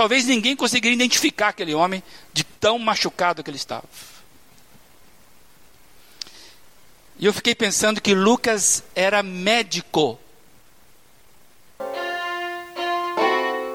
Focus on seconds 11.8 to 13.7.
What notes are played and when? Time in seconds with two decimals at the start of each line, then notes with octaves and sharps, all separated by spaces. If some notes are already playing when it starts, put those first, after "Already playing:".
Already playing: A3 C#4 G4 C5
11.93 F4
12.75 F4
13.17 C4 E4 F#4 A4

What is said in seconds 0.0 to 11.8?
Talvez ninguém conseguiria identificar aquele homem de tão machucado que ele estava. E eu fiquei pensando que Lucas era médico.